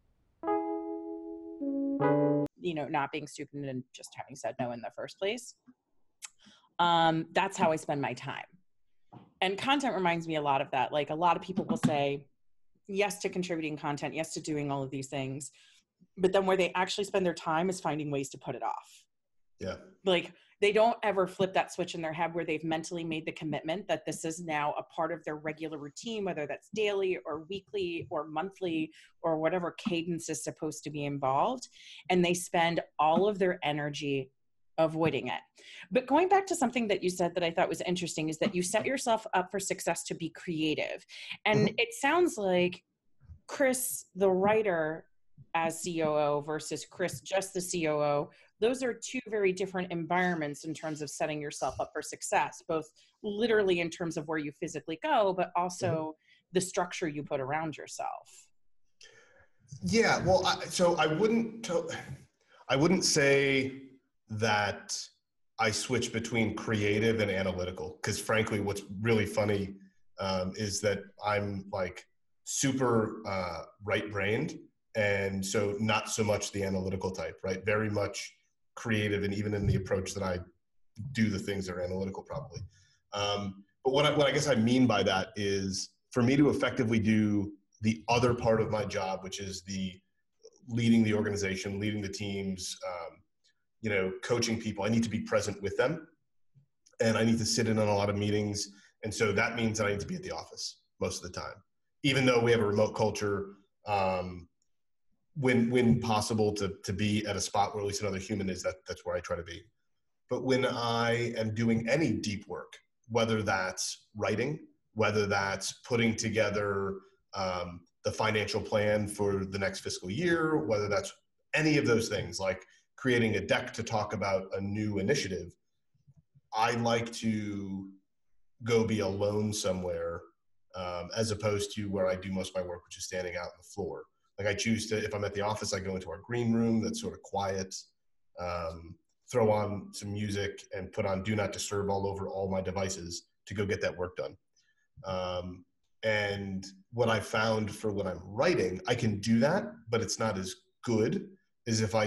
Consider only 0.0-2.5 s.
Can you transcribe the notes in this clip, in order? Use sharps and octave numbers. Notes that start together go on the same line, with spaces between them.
E4 G#4
C#4
D3 C#4 G#4 B4